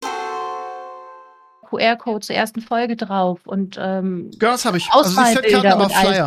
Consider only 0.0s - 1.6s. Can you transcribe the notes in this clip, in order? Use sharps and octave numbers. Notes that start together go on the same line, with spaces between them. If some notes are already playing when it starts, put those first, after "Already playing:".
F#4 G#4 A4 C5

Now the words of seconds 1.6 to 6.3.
QR-Code zur ersten Folge drauf und ähm, Ja, das habe ich. Also die Setkarten, aber Flyer.